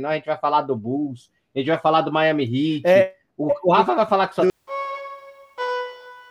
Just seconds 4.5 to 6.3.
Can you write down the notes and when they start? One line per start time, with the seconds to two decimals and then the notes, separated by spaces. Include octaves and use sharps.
4.69 C#5
5.58 B4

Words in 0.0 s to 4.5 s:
não. A gente vai falar do Bulls, a gente vai falar do Miami Heat. É, o, o, Rafa vai falar que só do...